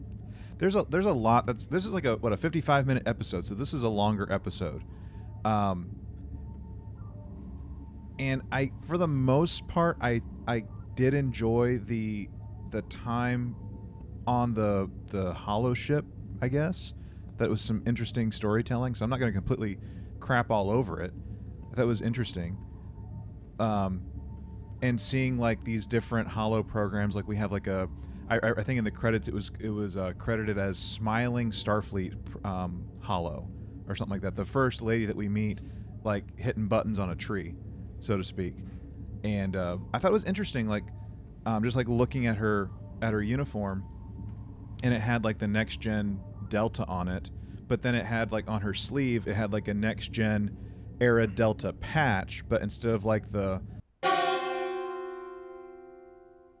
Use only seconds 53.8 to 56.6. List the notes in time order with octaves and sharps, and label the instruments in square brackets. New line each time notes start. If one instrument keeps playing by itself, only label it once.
[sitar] C4 F4 F#4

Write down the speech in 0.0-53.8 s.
There's a there's a lot that's this is like a what a 55 minute episode, so this is a longer episode. Um and I for the most part I I did enjoy the the time on the the holo ship, I guess. That was some interesting storytelling, so I'm not going to completely crap all over it. That was interesting. Um and seeing like these different holo programs like we have like a I, I think in the credits it was it was uh, credited as Smiling Starfleet um, Holo or something like that. The first lady that we meet, like hitting buttons on a tree, so to speak. And uh, I thought it was interesting, like um, just like looking at her at her uniform, and it had like the next gen Delta on it, but then it had like on her sleeve it had like a next gen era Delta patch, but instead of like the